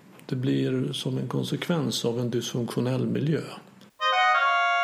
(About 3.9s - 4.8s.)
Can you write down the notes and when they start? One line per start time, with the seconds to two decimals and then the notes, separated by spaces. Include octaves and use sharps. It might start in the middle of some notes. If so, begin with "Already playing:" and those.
4.01 C5 D#5
4.12 D#5 F#5
4.34 C#5 F5